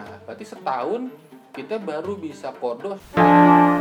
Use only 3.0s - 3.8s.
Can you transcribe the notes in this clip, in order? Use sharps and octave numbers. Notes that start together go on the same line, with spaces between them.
F3 D4 F4 A4 D#5 G#5